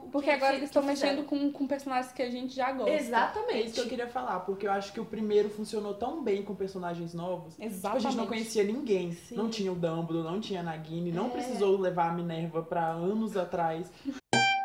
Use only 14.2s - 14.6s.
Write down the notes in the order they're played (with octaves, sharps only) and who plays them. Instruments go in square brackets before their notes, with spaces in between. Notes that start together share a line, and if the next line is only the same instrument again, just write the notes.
[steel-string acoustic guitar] G5